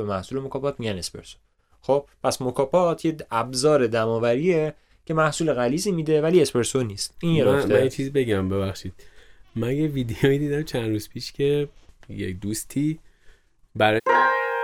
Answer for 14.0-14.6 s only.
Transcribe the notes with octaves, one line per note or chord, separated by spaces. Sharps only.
A#4 C5 G5 G#5